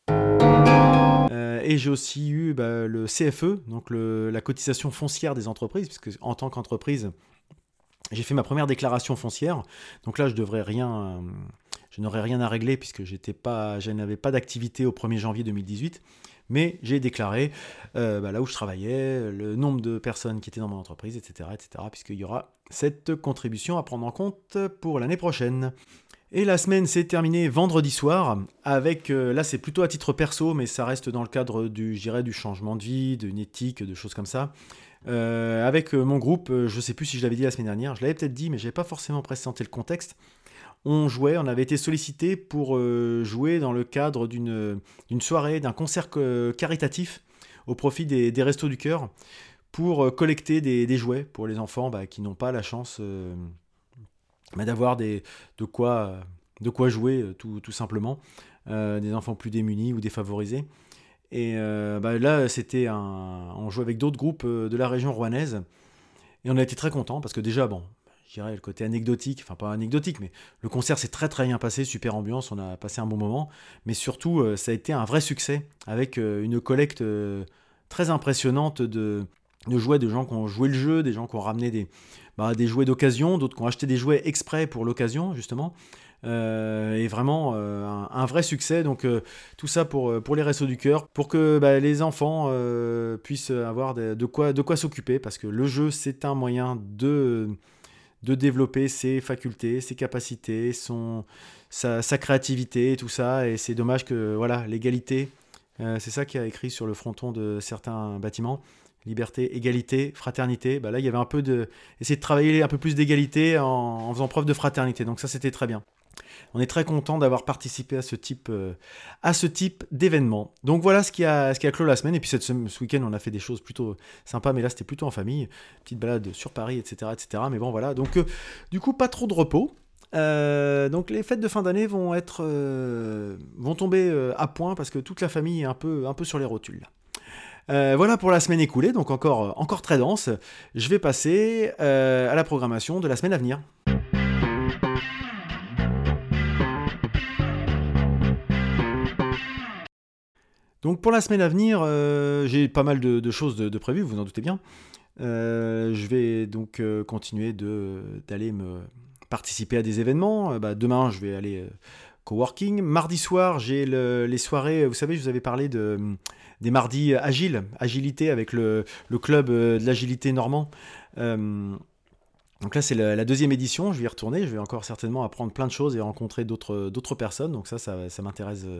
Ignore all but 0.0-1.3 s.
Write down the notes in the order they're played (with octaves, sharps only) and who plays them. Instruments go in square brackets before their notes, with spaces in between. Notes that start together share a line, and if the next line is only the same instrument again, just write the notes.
[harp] G#1
[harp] G1 B4 [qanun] A#3
[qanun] C4 G#5 D6
G#5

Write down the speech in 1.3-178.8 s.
Euh, et j'ai aussi eu bah, le CFE, donc la cotisation foncière des entreprises, puisque en tant qu'entreprise, j'ai fait ma première déclaration foncière. Donc là, je devrais rien, je n'aurais rien à régler puisque je n'avais pas d'activité au 1er janvier 2018 mais j'ai déclaré euh, bah, là où je travaillais, le nombre de personnes qui étaient dans mon entreprise, etc., etc., puisqu'il y aura cette contribution à prendre en compte pour l'année prochaine. Et la semaine s'est terminée vendredi soir avec, euh, là c'est plutôt à titre perso, mais ça reste dans le cadre du, du changement de vie, d'une éthique, de choses comme ça. Euh, avec mon groupe, je sais plus si je l'avais dit la semaine dernière, je l'avais peut-être dit, mais j'avais pas forcément présenté le contexte on jouait, on avait été sollicité pour euh, jouer dans le cadre d'une soirée, d'un concert caritatif au profit des, Restos du Cœur pour euh, collecter des, jouets pour les enfants bah, qui n'ont pas la chance euh, bah, d'avoir de quoi, jouer tout, simplement, des enfants plus démunis ou défavorisés. Et bah, là, c'était un, on jouait avec d'autres groupes de la région rouennaise. Et on a été très contents parce que déjà, bon, le côté anecdotique, enfin pas anecdotique, mais le concert s'est très très bien passé, super ambiance, on a passé un bon moment, mais surtout euh, ça a été un vrai succès, avec euh, une collecte euh, très impressionnante de, jouets, de gens qui ont joué le jeu, des gens qui ont ramené des, bah, jouets d'occasion, d'autres qui ont acheté des jouets exprès pour l'occasion, justement. et vraiment un, vrai succès. Donc tout ça pour, les Restos du Cœur, pour que bah, les enfants puissent avoir de quoi s'occuper, parce que le jeu c'est un moyen de de développer ses facultés, ses capacités, son, sa, créativité, tout ça. Et c'est dommage que voilà l'égalité, euh, c'est ça qui a écrit sur le fronton de certains bâtiments. Liberté, égalité, fraternité. Bah là, il y avait un peu de. Essayer de travailler un peu plus d'égalité en faisant preuve de fraternité. Donc, ça, c'était très bien. On est très content d'avoir participé à ce type, euh, à ce type d'événement. Donc voilà ce qui, a, ce clos la semaine. Et puis ce week-end, on a fait des choses plutôt sympas, mais là c'était plutôt en famille. Petite balade sur Paris, etc. etc. Mais bon voilà. Donc euh, du coup, pas trop de repos. Euh, donc les fêtes de fin d'année vont tomber à point parce que toute la famille est un peu, un peu sur les rotules. voilà pour la semaine écoulée, donc encore, encore très dense. Je vais passer à la programmation de la semaine à venir. Donc pour la semaine à venir, euh, j'ai pas mal de, choses de, prévues, vous en doutez bien. Euh, je vais donc euh, continuer d'aller me participer à des événements. Bah, demain, je vais aller coworking. Mardi soir, j'ai les soirées. Vous savez, je vous avais parlé de, des mardis agiles, agilité avec le, club de l'agilité normand. Donc là, c'est la, deuxième édition, je vais y retourner, je vais encore certainement apprendre plein de choses et rencontrer d'autres personnes, donc ça, ça, m'intéresse